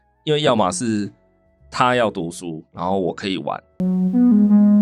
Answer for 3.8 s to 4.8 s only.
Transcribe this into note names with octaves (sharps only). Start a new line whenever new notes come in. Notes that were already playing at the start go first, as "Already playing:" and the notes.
Already playing: F#3
B3
G#3
G#3